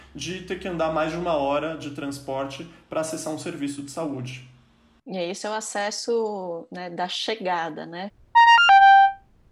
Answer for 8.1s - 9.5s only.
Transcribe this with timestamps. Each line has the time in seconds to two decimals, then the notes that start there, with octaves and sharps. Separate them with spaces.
8.35 A#5
8.46 A#5
8.58 F6
8.69 G5
8.80 G5